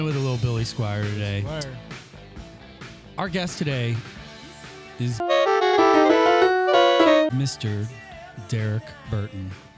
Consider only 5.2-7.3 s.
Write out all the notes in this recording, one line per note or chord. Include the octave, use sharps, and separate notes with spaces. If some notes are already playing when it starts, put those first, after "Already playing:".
Already playing: F4
C#5 D#5
G4 A4
F#4 G#4
G#4
E4 G4 A4
D#4
C5
E4 A4 B4
F4
F#4
D5
F4 B4 C#5
E4
D#4 C#5 D#5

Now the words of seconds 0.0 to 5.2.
with a little Billy Squier today. Our guest today is